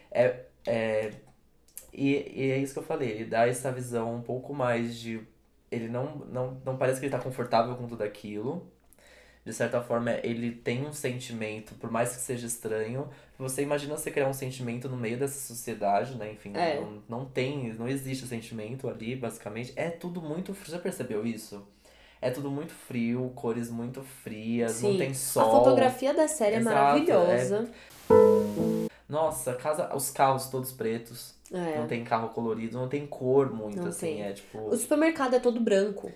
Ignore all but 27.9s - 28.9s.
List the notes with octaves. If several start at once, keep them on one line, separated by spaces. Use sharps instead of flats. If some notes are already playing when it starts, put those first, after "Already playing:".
G#2 A4 B4
E3 A3